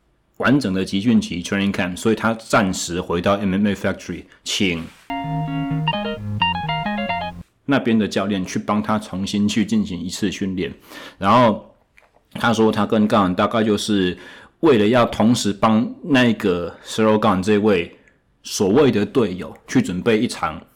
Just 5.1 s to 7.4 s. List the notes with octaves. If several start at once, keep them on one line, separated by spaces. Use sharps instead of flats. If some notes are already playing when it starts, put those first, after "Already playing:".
Already playing: C#4 F5 A#5
D#3
C#4
D#3
A#5
G#3 D#5 G#5
A#4 D#5
G#2
F2 A#5
G#5
D#3
F5 A#5
G#3 D#5 G#5
C#5 F5
F2 F5 A#5
D#5 G#5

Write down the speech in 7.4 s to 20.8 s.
那边的教练去帮他重新去进行一次训练。然后他说，他跟杠大概就是 为了要同时帮那个 Ciryl Gane 这位 所谓的队友去准备一场